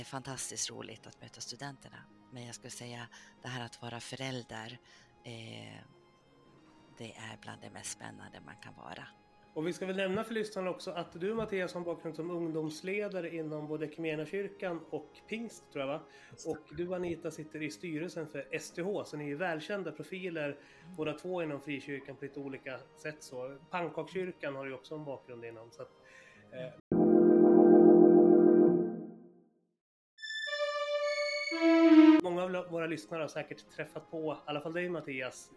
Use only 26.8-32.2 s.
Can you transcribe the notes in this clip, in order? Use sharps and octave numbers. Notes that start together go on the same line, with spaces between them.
F3 A3 B3 D#4 F4 G4
A6
D5
C#7
E4
D#4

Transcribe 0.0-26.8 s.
är fantastiskt roligt att möta studenterna. Men jag skulle säga det här att vara förälder, eh, det är bland det mest spännande man kan vara. Och vi ska väl nämna för lyssnarna också att du Mattias har bakgrund som ungdomsledare inom både kyrkan och pingst tror jag va? Och du Anita sitter i styrelsen för STH så ni är välkända profiler båda två inom frikyrkan på lite olika sätt så. Pannkakkyrkan har ju också en bakgrund inom så att eh,